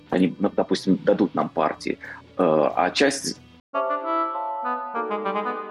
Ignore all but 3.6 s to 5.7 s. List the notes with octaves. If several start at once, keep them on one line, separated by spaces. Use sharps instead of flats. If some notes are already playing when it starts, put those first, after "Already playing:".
C#4 G4 C5 E5 A5 D6
D4
E4
C#5 F5 A5 C6
B3
A#3 D#4 F#4 A4 D5 G5
G#3
G3
G#3
B3
G4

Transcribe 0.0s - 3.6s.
Они, ну, допустим, дадут нам партии. Э, а часть